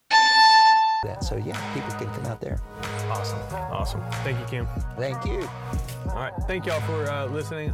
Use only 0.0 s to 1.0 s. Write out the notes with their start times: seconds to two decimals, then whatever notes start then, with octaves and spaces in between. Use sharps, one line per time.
0.10 A5